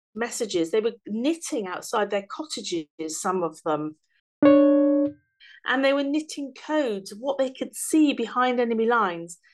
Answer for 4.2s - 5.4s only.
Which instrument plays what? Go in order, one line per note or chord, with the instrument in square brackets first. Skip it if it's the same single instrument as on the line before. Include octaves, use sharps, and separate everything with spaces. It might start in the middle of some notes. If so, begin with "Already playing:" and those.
[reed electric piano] D4 C#5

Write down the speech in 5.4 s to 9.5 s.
and they were knitting codes of what they could see behind enemy lines,